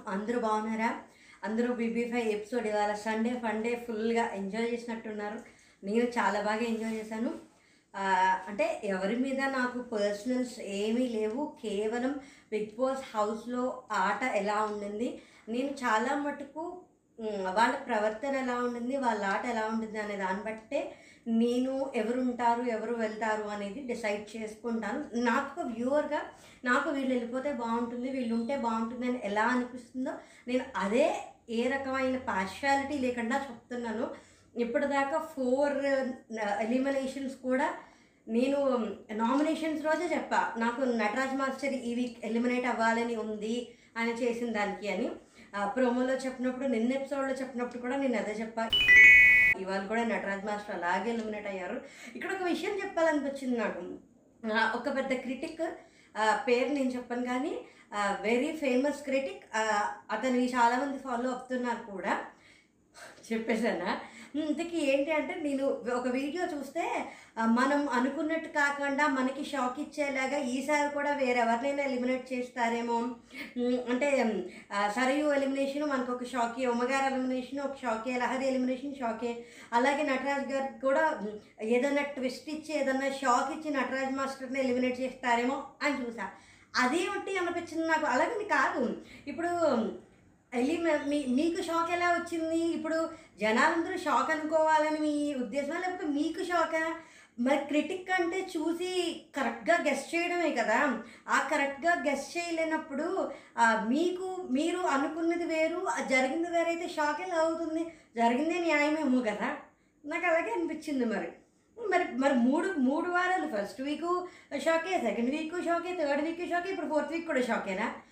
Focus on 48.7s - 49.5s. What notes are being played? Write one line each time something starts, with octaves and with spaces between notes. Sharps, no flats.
F#7
D#7
B6
C#7
D#7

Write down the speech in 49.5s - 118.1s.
ఇవాళ కూడా నటరాజ్ మాస్టర్ అలాగే ఎలిమినేట్ అయ్యారు. ఇక్కడ ఒక విషయం చెప్పాలనిపించింది నాకు. ఒక పెద్ద క్రిటిక్ పేరు నేను చెప్పను కానీ వెరీ ఫేమస్ క్రిటిక్ అతను చాలామంది ఫాలో అవుతున్నారు కూడా. చెప్పేశానా? ఇంతకీ ఏంటి అంటే నేను ఒక వీడియో చూస్తే మనం అనుకున్నట్టు కాకుండా మనకి షాక్ ఇచ్చేలాగా ఈసారి కూడా వేరెవరినైనా ఎలిమినేట్ చేస్తారేమో. అంటే ఉమ్, సరయు ఎలిమినేషన్ మనకు ఒక షాకే ఉమ్మగారు ఎలిమినేషన్ ఒక షాకే లహరి ఎలిమినేషన్ షాకే. అలాగే నటరాజ్ గారు కూడా ఏదైనా ట్విస్ట్ ఇచ్చి ఏదైనా షాక్ ఇచ్చి నటరాజ్ మాస్టర్ని ఎలిమినేట్ చేస్తారేమో అని చూసా. అదేమిటి ఒకటి అనిపించింది నాకు? అలాగని కాదు. ఇప్పుడు వెళ్ళి మీ మీకు షాక్ ఎలా వచ్చింది? ఇప్పుడు జనాలందరూ షాక్ అనుకోవాలని మీ ఉద్దేశమా? లేకపోతే మీకు షాకా? మరి క్రిటిక్ అంటే చూసి కరెక్ట్గా గెస్ట్ చేయడమే కదా. ఆ కరెక్ట్గా గెస్ట్ చేయలేనప్పుడు మీకు మీరు అనుకున్నది వేరు జరిగింది వేరైతే షాక్ ఎలా అవుతుంది? జరిగిందే న్యాయమేమో కదా. నాకు అలాగే అనిపించింది మరి. మరి మరి మూడు మూడు వారాలు. ఫస్ట్ వీక్ షాకే సెకండ్ వీక్ షాకే థర్డ్ వీక్ షాకే ఇప్పుడు ఫోర్త్ వీక్ కూడా షాకేనా?